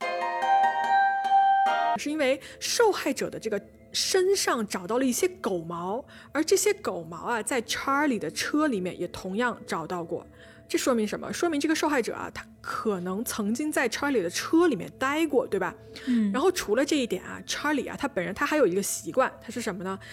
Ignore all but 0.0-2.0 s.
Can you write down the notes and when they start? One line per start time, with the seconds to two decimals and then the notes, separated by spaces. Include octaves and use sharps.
0.01 F4 C5 D#5 C6
0.21 A#5
0.42 G5
0.63 A#5
0.84 G5
1.24 G5
1.66 D#4 A#4 D#5 F5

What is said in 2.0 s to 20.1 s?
是因为受害者的这个。身上找到了一些狗毛，而这些狗毛啊，在 Charlie 的车里面也同样找到过。这说明什么？说明这个受害者啊，他可能曾经在 Charlie 的车里面待过，对吧？嗯。然后除了这一点啊，Charlie 啊，他本人他还有一个习惯，他是什么呢？